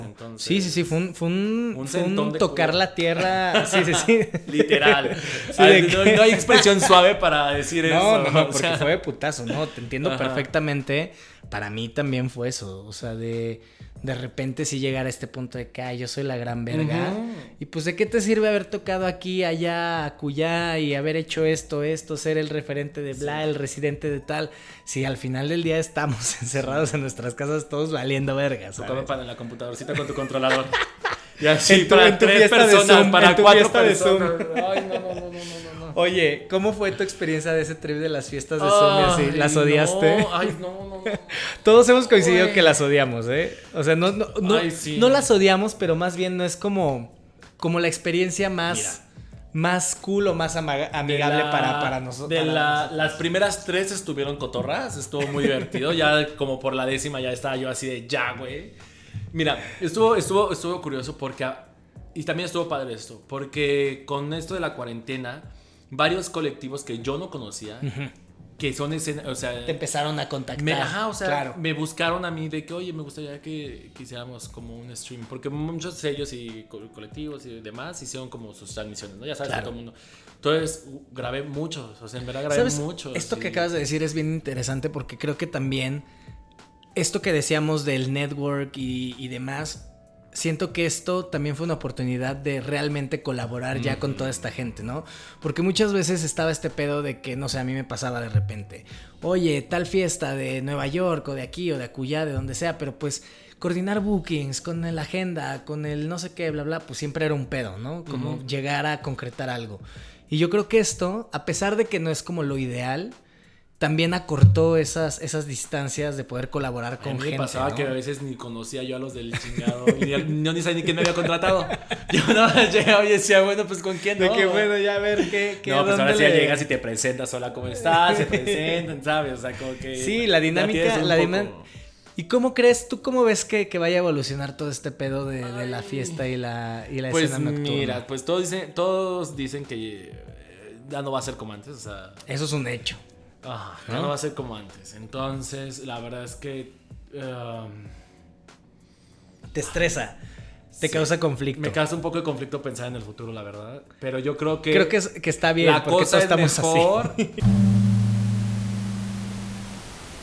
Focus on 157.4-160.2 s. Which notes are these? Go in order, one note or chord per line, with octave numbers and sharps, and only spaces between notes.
A2 G3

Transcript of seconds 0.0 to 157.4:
Entonces, sí, sí, sí, fue un, fue un, Un fue un tocar culo. la tierra. Sí, sí, sí. Literal. Sí, Ay, de no, que- no hay expresión suave para decir No, eso. no, o porque sea, fue de putazo, ¿no? Te entiendo Ajá. perfectamente. Para mí también fue eso. O sea, de, de repente sí llegar a este punto de que "Ay, yo soy la gran verga. Y pues, ¿de qué te sirve haber tocado aquí, allá, acullá y haber hecho esto, esto, ser el referente de bla, el residente de tal? Si al final del día estamos encerrados en nuestras casas todos valiendo verga, ¿sabes? Tocaba para en la computadorcita con tu controlador. Y así tu- para tres personas, Zoom, para cuatro personas. Ay, no, no, no, no, no. Oye, ¿cómo fue tu experiencia de ese trip de las fiestas de Zoom así? ¿Las odiaste? no, ay, no, no. Todos hemos coincidido que las odiamos, ¿eh? O sea, no, no, no, no las odiamos, pero más bien no es como, como la experiencia más, más cool o más amigable la- para, para nosotros. De para la- nosotros. las primeras tres estuvieron cotorras, estuvo muy divertido. ya como por la décima ya estaba yo así de ya, güey. Mira, estuvo, estuvo, estuvo curioso porque. Y también estuvo padre esto. Porque con esto de la cuarentena, varios colectivos que yo no conocía, que son escena, o sea. Te empezaron a contactar. Me, ajá, o sea, claro. me buscaron a mí de que, oye, me gustaría que, que hiciéramos como un stream. Porque muchos sellos y co- colectivos y demás hicieron como sus transmisiones, ¿no? Ya sabes, que Claro. todo el mundo. Entonces, grabé muchos, o sea, en verdad grabé ¿Sabes? muchos. Esto que acabas de decir es bien interesante porque creo que también esto que decíamos del network y, y demás, siento que esto también fue una oportunidad de realmente colaborar ya con toda esta gente, ¿no? Porque muchas veces estaba este pedo de que, no sé, a mí me pasaba de repente, oye, tal fiesta de Nueva York o de aquí o de acullá, de donde sea, pero pues coordinar bookings con la agenda, con el no sé qué, bla, bla, pues siempre era un pedo, ¿no? Como Ujú. llegar a concretar algo. Y yo creo que esto, a pesar de que no es como lo ideal, también acortó esas, esas distancias de poder colaborar A con mí me gente. pasaba ¿no? que a veces ni conocía yo a los del chingado. y yo ni sabía ni quién me había contratado. Yo no llegaba y decía, bueno, pues con quién. De no? que bueno, ya a ver qué. qué No, pues ahora sí ya le- llegas y te presentas, hola, ¿cómo estás? Se presentan, ¿sabes? O sea, como que. Sí, la dinámica. La ¿Y cómo crees, tú cómo ves que, que vaya a evolucionar todo este pedo de, de la fiesta y la, y la Pues escena nocturna? mira, pues todos dicen, todos dicen que ya no va a ser como antes, o sea, Eso es un hecho. Ah, ya ¿No? no va a ser como antes. Entonces, la verdad es que um, Te estresa. Te Sí. causa conflicto. me causa un poco de conflicto pensar en el futuro, la verdad. Pero yo creo que Creo que, es- que está bien. la porque cosa es estamos mejor así.